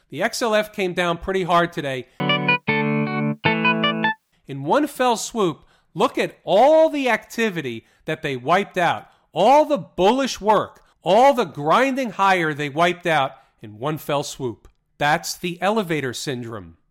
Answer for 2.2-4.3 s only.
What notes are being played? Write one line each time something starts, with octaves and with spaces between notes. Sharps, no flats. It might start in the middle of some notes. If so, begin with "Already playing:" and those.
Already playing: D3 F#3 B3
D5
B4
D3 A3 A4
F#4
E3 A3 A4
B4
D5
A5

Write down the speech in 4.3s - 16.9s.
In one fell swoop, look at all the activity that they wiped out, all the bullish work, all the grinding higher they wiped out in one fell swoop. That's the elevator syndrome.